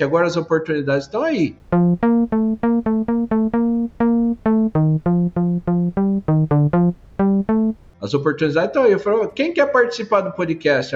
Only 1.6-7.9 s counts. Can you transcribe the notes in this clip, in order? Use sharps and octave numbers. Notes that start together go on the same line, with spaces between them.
F3
A#3
A3
A#3
A3
A#3
A3
A#3
A#3
A3
D#3
F3
F3
F3
G3
D#3
D3
F3
G3
A3